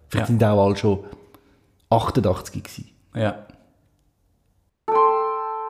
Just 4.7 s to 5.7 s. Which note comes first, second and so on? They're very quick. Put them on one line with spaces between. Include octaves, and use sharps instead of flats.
A4 G5 C6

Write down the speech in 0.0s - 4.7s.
Vielleicht Ja. sind auch alle schon 88 gewesen. Ja.